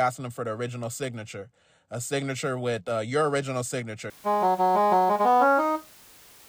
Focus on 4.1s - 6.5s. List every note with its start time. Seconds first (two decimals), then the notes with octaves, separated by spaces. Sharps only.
4.25 G#3
4.41 F#3
4.58 F#3
4.75 G#3
4.91 F#3
5.08 G#3
5.19 G#3
5.25 B3
5.41 C#4
5.58 D#4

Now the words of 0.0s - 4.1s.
asking them for the original signature, a signature with uh, your original signature,